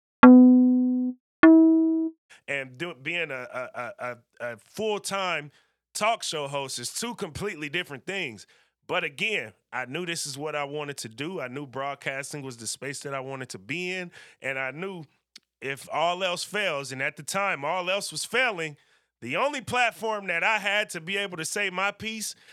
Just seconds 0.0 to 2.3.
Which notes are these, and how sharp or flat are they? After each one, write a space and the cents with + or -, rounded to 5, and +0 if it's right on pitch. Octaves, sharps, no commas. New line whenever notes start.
B3 +30
E4 -35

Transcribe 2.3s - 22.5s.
and do, being a, a, a, a full-time talk show host is two completely different things. But again, I knew this is what I wanted to do. I knew broadcasting was the space that I wanted to be in, and I knew if all else fails, and at the time all else was failing, the only platform that I had to be able to say my piece,